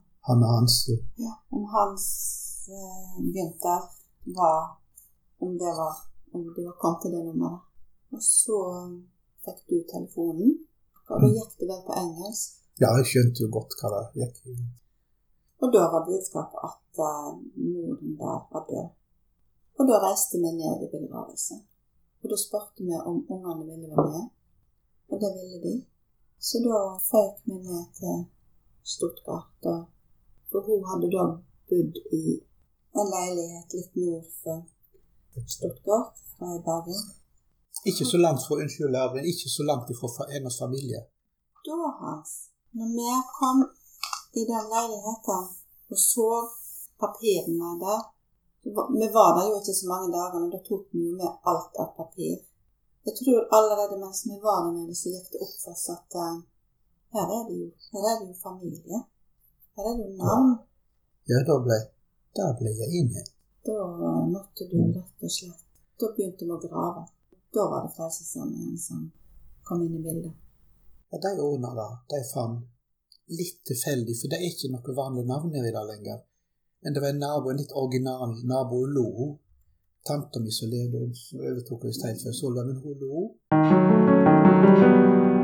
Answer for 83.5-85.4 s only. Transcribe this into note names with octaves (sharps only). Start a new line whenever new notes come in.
D#3
F#3
A3
C#4
D#3
F#3
G3
B3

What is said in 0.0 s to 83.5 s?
Hanne Hansen. ja, om hans eh, Gunther var Om det var om de var kommet til det nummeret. Og så fikk du telefonen, og da gikk det vel på engelsk. Ja, jeg skjønte jo godt hva det gikk i. Og da var budskapet at eh, moren der var død. Og da reiste vi ned i begravelse. Og da spurte vi om ungene ville være med, og det ville de. Så da føyk vi ned til Stuttgart, og, for hun hadde da bodd i en leilighet litt nord for Stuttgart, Freibergen. Ikke så langt fra unnskyld, men ikke så langt ifra hennes familie. Da, Hans, når vi kom i den leiligheten og så papirene der Vi var der jo ikke så mange dager, men da tok vi jo med alt av papir. Jeg tror allerede mens vi var der nede, så gikk det opp for oss at uh, her er det jo, her er det jo familie. Her er det jo navn. Ja, da ble, da ble jeg inne. Da eh, måtte du rett og slett Da begynte vi å grave. Da var det Frelsesarmeen som kom inn i bildet. Ja, de ordna det. De fant litt tilfeldig, for det er ikke noe vanlig navn her i dag lenger. Men det var en nabo, en litt original nabo, lo. Tanta mi som levde, som overtok helt før Solveig, men hun lo.